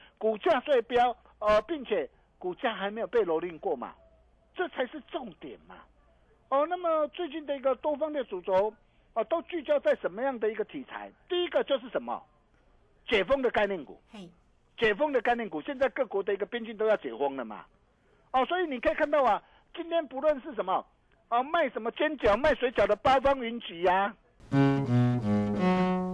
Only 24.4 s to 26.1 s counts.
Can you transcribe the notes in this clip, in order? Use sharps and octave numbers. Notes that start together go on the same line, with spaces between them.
C#3
B2
G#2
F#3